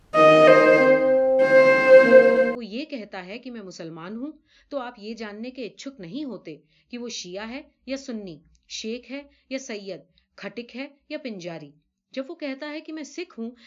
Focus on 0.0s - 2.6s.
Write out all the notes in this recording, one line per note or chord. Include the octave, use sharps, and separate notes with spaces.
D#3 D#5
C5
C4
C5
A#3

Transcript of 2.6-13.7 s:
وہ یہ کہتا ہے کہ میں مسلمان ہوں، تو آپ یہ جاننے کے اچھک نہیں ہوتے کہ وہ شیعہ ہے یا سنی، شیخ ہے یا سید، کھٹک ہے یا پنجاری۔ جب وہ کہتا ہے کہ میں سکھ ہوں،